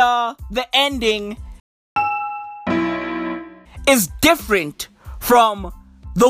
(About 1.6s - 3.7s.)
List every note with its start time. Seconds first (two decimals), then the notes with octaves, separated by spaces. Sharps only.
1.96 G#5 E6 E7
2.67 B1 E4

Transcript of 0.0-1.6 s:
uh, the ending